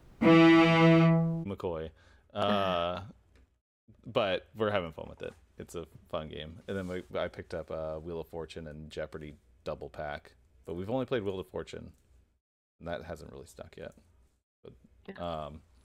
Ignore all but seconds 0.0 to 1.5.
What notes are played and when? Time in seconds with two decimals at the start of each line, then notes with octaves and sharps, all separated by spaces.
0.22 E3